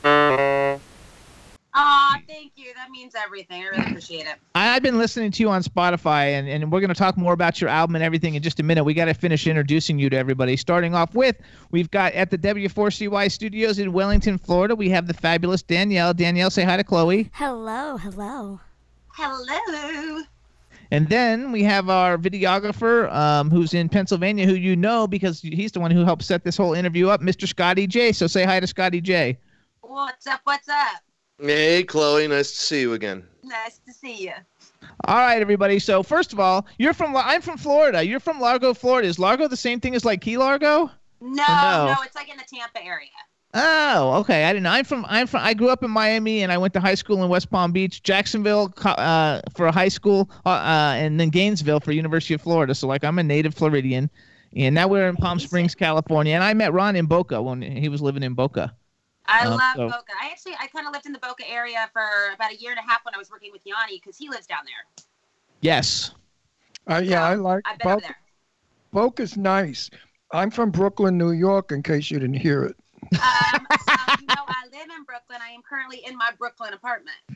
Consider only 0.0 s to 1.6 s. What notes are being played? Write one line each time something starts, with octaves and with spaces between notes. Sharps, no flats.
D3
C3
C#3